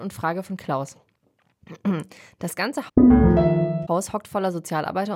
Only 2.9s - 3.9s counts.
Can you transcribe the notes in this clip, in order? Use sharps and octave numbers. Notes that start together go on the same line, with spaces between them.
B3
C#2 A2
D#3 F3
E5